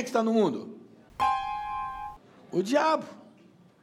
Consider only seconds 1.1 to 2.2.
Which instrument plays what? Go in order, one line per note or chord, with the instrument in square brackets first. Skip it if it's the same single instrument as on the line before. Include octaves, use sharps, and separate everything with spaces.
[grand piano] G5 G#5 C6